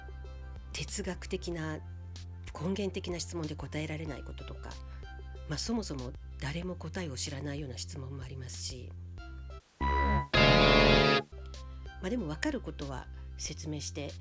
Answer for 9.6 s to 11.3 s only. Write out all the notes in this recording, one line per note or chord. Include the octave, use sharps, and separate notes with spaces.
C#2 B5
F1 D2 B2 G#3 G#4 F5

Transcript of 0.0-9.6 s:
哲学的な根源的な質問で答えられないこととか、まあ、そもそも誰も答えを知らないような質問もありますし、